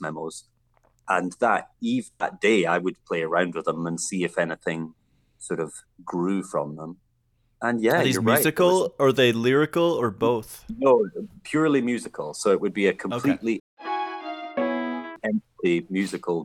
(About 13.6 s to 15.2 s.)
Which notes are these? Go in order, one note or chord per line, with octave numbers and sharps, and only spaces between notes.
E4 F#4 G#5
D#4 F5
B3 E4 G#4 C#5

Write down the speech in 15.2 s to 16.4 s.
okay. empty musical